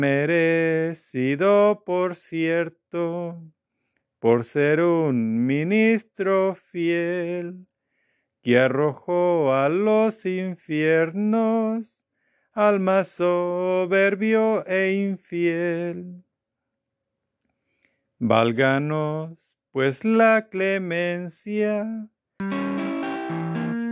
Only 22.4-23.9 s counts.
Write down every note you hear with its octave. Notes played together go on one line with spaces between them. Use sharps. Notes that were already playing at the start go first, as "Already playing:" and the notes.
Already playing: G3
C#4
E4
G4
E3
A#3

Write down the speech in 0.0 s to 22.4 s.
merecido por cierto, por ser un ministro fiel, que arrojó a los infiernos al más soberbio e infiel. Válganos, pues, la clemencia,